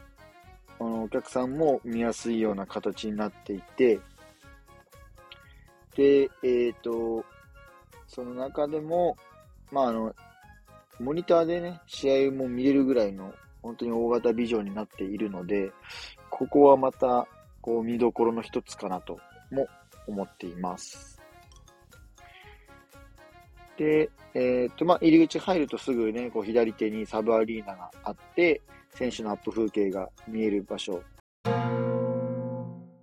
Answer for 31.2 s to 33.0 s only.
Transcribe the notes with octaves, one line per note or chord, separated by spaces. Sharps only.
B2 F3 A#3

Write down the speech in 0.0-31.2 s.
あの、お客さんも見やすいような形になっていて、で、えっ、と、その中でも、まあ、あの、モニターでね、試合も見れるぐらいの、本当に大型ビジョンになっているので、ここはまた、こう、見どころの一つかなとも思っています。で、えっ、と、まあ、入り口入るとすぐね、こう、左手にサブアリーナがあって、選手のアップ風景が見える場所。